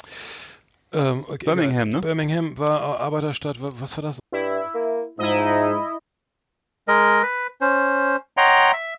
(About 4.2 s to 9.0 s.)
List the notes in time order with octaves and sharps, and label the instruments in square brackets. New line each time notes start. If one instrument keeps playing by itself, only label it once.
[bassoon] G2 [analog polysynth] E4
[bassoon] A#3
[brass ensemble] G#2 D#4 [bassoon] F3 [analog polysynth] E4 D#5
[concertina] G#3 A#4 D#5
B4
C#4 C5
C#5 D#5 F#5 G5 A#5 C6
E5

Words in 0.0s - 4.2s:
ähm, okay, Birmingham, ne? Birmingham war Arbeiterstadt, wa- was war das?